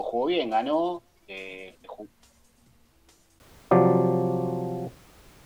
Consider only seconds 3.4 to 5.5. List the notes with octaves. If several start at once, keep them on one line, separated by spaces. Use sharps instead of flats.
C3 F3 F#3 D5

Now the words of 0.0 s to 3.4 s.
jugó bien, ganó. Eh,